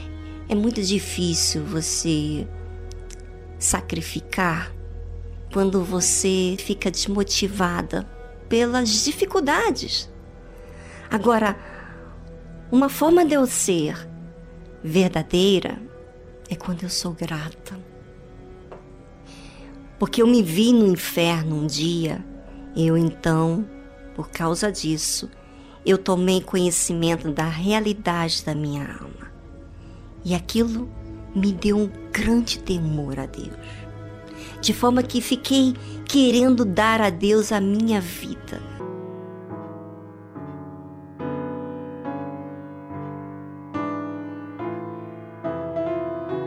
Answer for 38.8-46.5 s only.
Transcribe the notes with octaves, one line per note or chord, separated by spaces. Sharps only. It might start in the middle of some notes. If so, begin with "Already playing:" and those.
Already playing: A2 E3 F#3
G#2 E3
F#2 D3
F#2 D3 B3
G2 D3 C#4
G2 D3
G#2 E3 D4
A2 E3 F4
F2 C3 E3 E4
E4
F4
C#3 E3 F#4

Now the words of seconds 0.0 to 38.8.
É muito difícil você sacrificar quando você fica desmotivada pelas dificuldades. Agora, uma forma de eu ser verdadeira é quando eu sou grata. Porque eu me vi no inferno um dia, eu então, por causa disso, eu tomei conhecimento da realidade da minha alma. E aquilo me deu um grande temor a Deus de forma que fiquei querendo dar a Deus a minha vida.